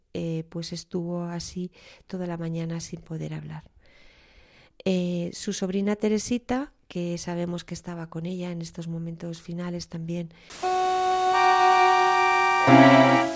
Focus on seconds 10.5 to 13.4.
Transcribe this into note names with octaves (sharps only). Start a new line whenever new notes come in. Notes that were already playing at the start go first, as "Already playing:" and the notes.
F#4
G5 A#5 D6
C3 C#4 E4 F5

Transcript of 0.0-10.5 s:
eh, pues estuvo así toda la mañana sin poder hablar. Eh, su sobrina Teresita que sabemos que estaba con ella en estos momentos finales también